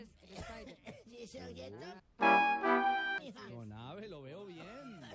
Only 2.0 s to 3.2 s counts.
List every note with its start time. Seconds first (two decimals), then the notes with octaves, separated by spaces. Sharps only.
2.20 G3 A#3 C#4 E4 G#5
2.62 B3 E4 G4 G5